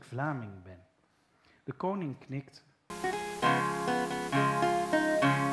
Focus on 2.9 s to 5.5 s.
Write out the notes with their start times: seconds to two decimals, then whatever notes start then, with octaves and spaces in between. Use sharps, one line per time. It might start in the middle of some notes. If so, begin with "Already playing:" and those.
Already playing: F3 G#3
3.04 F#4
3.13 G#4
3.42 C#3 F3 G#3 B3
3.88 B3
4.11 B3
4.32 C#3 F3 G#3
4.62 F4
4.93 D#4
5.22 C#3 F3 G#3 C#4